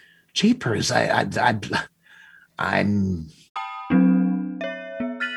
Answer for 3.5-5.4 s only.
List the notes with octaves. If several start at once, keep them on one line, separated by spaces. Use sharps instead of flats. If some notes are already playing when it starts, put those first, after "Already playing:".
G5 A5 B5 D#6
F#3 C4 D4
C#5 E5
B3
F6 F#6 A6 B6 D#7 F#7